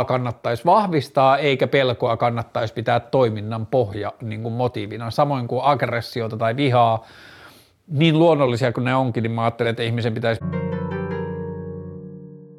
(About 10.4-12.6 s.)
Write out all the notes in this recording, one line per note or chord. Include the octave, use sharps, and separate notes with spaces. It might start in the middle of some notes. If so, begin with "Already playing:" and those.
Already playing: F#2 D3 F3
A#4 C5
A4 B4
G4 A4
G#4 A#4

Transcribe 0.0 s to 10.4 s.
kannattaisi vahvistaa, eikä pelkoa kannattaisi pitää toiminnan pohja niin kuin motiivina. Samoin kuin aggressiota tai vihaa, niin luonnollisia kuin ne onkin, niin mä ajattelen, että ihmisen pitäisi